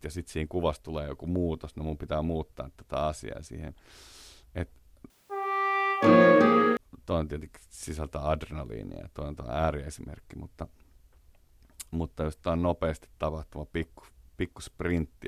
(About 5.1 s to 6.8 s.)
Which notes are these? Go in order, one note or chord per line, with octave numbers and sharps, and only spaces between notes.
G4
D3 D#3 F3 A#3 C#5
G4 G#4